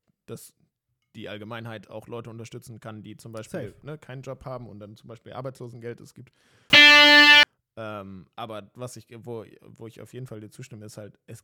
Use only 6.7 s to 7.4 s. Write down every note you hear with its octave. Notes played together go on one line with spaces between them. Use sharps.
D4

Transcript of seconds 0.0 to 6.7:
dass die Allgemeinheit auch Leute unterstützen kann, die zum Beispiel ne, keinen Job haben und dann zum Beispiel Arbeitslosengeld es gibt.